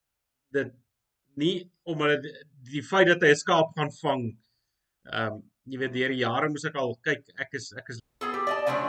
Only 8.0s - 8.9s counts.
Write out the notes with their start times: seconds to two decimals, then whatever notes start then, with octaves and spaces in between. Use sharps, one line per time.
8.21 B3 G#4 A4
8.34 G4
8.47 D5 D#5 A5
8.67 C#3 F3 F#3 A3 D4 F#4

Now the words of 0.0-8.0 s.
dit nie omdat die feit dat hy 'n skaap gaan vang ehm um, jy weet deur die jare moes ek al kyk ek is ek is